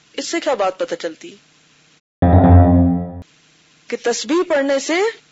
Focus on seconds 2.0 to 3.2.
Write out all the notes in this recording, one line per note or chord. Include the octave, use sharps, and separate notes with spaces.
F2
F#2
F2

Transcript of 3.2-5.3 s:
کہ تسبیح پڑھنے سے